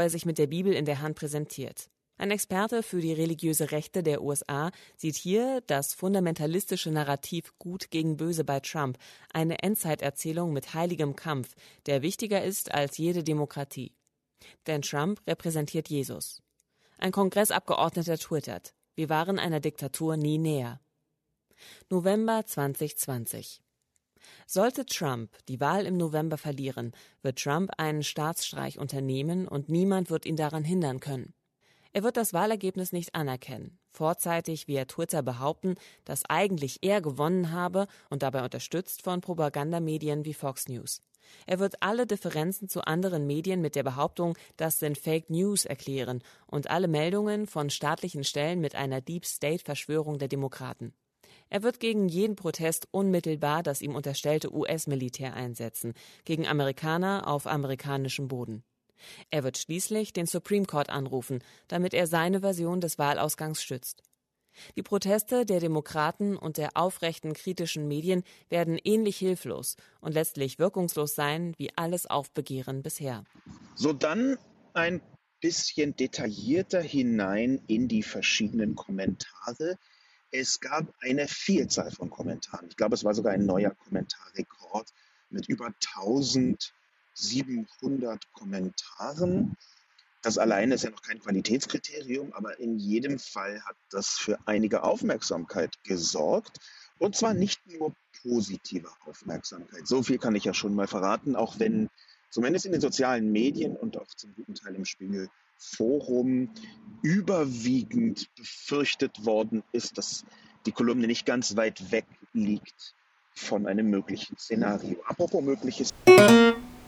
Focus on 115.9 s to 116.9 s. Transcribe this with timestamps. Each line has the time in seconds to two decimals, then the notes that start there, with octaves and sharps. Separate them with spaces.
116.07 F#4
116.18 G#3
116.28 A#3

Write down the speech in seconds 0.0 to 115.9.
er sich mit der Bibel in der Hand präsentiert. Ein Experte für die religiöse Rechte der USA sieht hier das fundamentalistische Narrativ Gut gegen Böse bei Trump, eine Endzeiterzählung mit heiligem Kampf, der wichtiger ist als jede Demokratie. Denn Trump repräsentiert Jesus. Ein Kongressabgeordneter twittert, wir waren einer Diktatur nie näher. November 2020 sollte Trump die Wahl im November verlieren, wird Trump einen Staatsstreich unternehmen und niemand wird ihn daran hindern können. Er wird das Wahlergebnis nicht anerkennen, vorzeitig via Twitter behaupten, dass eigentlich er gewonnen habe und dabei unterstützt von Propagandamedien wie Fox News. Er wird alle Differenzen zu anderen Medien mit der Behauptung, das sind Fake News erklären und alle Meldungen von staatlichen Stellen mit einer Deep State Verschwörung der Demokraten. Er wird gegen jeden Protest unmittelbar das ihm unterstellte US-Militär einsetzen, gegen Amerikaner auf amerikanischem Boden. Er wird schließlich den Supreme Court anrufen, damit er seine Version des Wahlausgangs stützt. Die Proteste der Demokraten und der aufrechten kritischen Medien werden ähnlich hilflos und letztlich wirkungslos sein wie alles Aufbegehren bisher. So dann ein bisschen detaillierter hinein in die verschiedenen Kommentare. Es gab eine Vielzahl von Kommentaren. Ich glaube, es war sogar ein neuer Kommentarrekord mit über 1000 700 Kommentaren. Das alleine ist ja noch kein Qualitätskriterium, aber in jedem Fall hat das für einige Aufmerksamkeit gesorgt. Und zwar nicht nur positive Aufmerksamkeit. So viel kann ich ja schon mal verraten, auch wenn zumindest in den sozialen Medien und auch zum guten Teil im Spiegel Forum überwiegend befürchtet worden ist, dass die Kolumne nicht ganz weit weg liegt von einem möglichen Szenario. Apropos mögliches